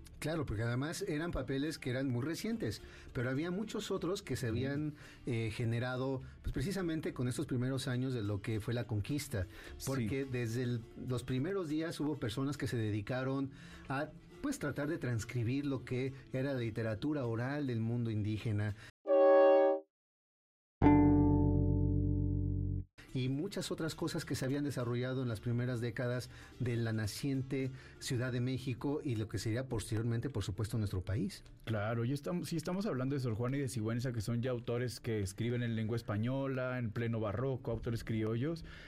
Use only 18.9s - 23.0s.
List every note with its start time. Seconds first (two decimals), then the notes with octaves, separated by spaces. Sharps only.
19.08 D#4 G4 C#5
20.82 F#1 D3 D4